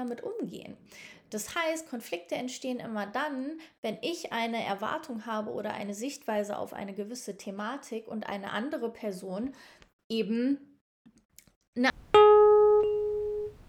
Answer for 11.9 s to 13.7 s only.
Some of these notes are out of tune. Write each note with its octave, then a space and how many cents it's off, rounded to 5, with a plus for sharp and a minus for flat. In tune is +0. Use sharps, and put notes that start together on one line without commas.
G#4 +20
G#4 +15